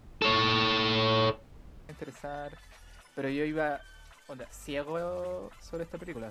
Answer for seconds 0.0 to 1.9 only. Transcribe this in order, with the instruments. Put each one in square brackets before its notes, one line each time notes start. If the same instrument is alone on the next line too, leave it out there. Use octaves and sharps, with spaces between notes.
[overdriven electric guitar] A4 C#5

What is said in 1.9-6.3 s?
interesar. Pero yo iba onda, ciego sobre esta película.